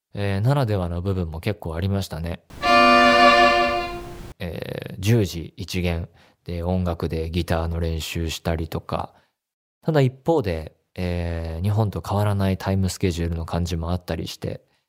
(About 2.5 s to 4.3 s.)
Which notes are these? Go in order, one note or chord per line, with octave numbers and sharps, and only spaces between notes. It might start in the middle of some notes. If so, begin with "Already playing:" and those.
B3 F4 D5